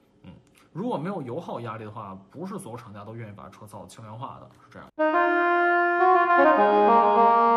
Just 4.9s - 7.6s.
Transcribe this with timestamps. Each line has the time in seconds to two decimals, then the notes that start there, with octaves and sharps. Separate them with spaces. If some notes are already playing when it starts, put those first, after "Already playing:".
4.99 D#4
5.13 F4
6.00 F#4
6.14 F4
6.28 F4
6.38 C#4
6.44 D#4
6.58 G#3
6.87 A#3
7.01 G#3
7.16 A#3